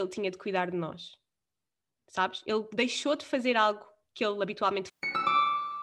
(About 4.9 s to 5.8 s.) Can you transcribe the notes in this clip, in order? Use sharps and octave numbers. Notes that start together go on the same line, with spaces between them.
C#7
E6
D6